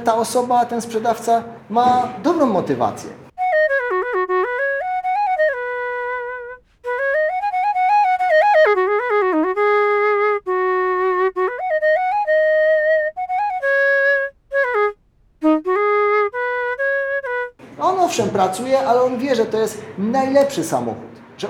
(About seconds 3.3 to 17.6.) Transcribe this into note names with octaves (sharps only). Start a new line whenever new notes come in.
F#5
D#5
C#5
B4
F#4
B4
F#4
F#4
B4
C#5
F#5
F#5
G#5
F#5
D#5
C#5
B4
B4
C#5
D#5
F#5
G#5
F#5
G#5
F#5
G#5
F#5
F#5
D#5
G#5
D#5
G#4
F#4
G#4
B4
G#4
F#4
D#4
F#4
G#4
F#4
F#4
B4
F#5
D#5
D#5
F#5
G#5
D#5
F#5
F#5
G#5
F#5
C#5
C#5
B4
G#4
D#4
F#4
G#4
B4
C#5
C#5
B4